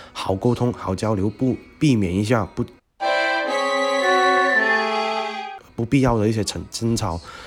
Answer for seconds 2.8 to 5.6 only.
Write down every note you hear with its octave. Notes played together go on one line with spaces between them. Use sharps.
E4 C5 D5 G5
C4 G#4 C#5 B6
F#4 A6
A3 G4 G#4
G5